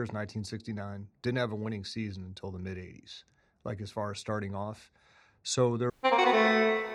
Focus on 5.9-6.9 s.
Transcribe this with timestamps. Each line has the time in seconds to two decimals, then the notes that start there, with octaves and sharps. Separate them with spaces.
6.04 C4
6.11 A#3
6.18 F#4
6.25 B3
6.33 A3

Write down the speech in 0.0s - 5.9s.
is 1969, didn't have a winning season until the mid 80s, like as far as starting off. So there